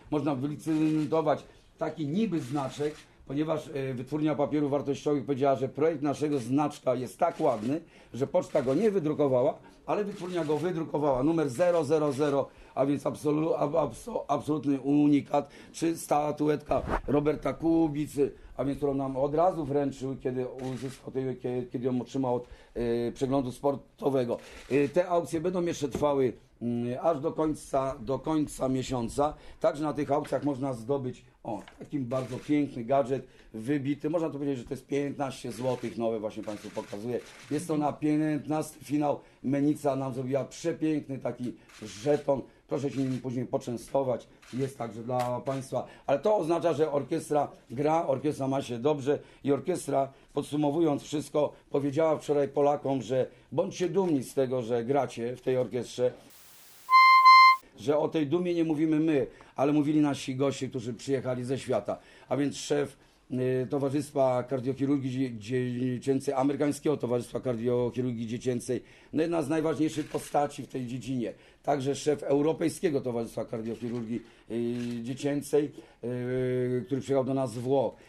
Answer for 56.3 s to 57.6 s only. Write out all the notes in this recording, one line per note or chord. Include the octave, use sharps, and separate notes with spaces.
C6
C6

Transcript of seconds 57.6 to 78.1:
że o tej dumie nie mówimy my, ale mówili nasi goście, którzy przyjechali ze świata. A więc szef Towarzystwa Kardiochirurgii Dzie- Dziecięcej, Amerykańskiego Towarzystwa Kardiochirurgii Dziecięcej, no jedna z najważniejszych postaci w tej dziedzinie. Także szef Europejskiego Towarzystwa Kardiochirurgii y, Dziecięcej, y, który przyjechał do nas z Włoch.